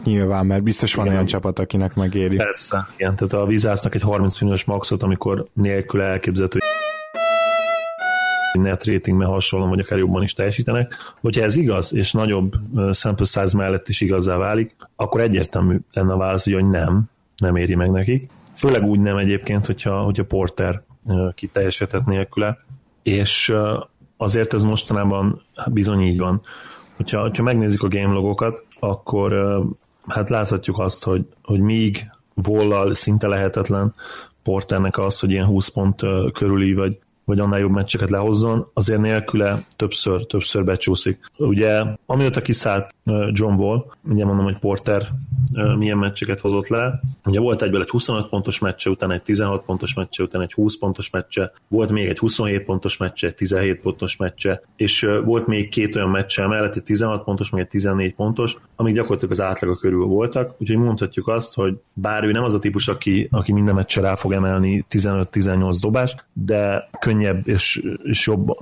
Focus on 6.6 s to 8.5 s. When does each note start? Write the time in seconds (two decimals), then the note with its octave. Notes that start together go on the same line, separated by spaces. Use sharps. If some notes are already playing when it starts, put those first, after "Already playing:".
Already playing: D#5
7.17 E5
8.01 F#5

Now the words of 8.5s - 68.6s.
hogy net ratingben hasonlóan, vagy akár jobban is teljesítenek. Hogyha ez igaz, és nagyobb sample size mellett is igazá válik, akkor egyértelmű lenne a válasz, hogy nem, nem éri meg nekik. Főleg úgy nem egyébként, hogyha, hogyha Porter kiteljesedett nélküle, és azért ez mostanában bizony így van. Hogyha, hogyha megnézzük a game logokat, akkor hát láthatjuk azt, hogy, hogy míg vollal szinte lehetetlen Porternek az, hogy ilyen 20 pont körüli, vagy vagy annál jobb meccseket lehozzon, azért nélküle többször, többször becsúszik. Ugye, amióta kiszállt John Wall, ugye mondom, hogy Porter milyen meccseket hozott le, ugye volt egyből egy 25 pontos meccse, utána egy 16 pontos meccse, utána egy 20 pontos meccse, volt még egy 27 pontos meccse, egy 17 pontos meccse, és volt még két olyan meccse mellett, egy 16 pontos, meg egy 14 pontos, amik gyakorlatilag az átlaga körül voltak, úgyhogy mondhatjuk azt, hogy bár ő nem az a típus, aki, aki minden meccse rá fog emelni 15-18 dobást, de könnyű könnyebb és, és jobb,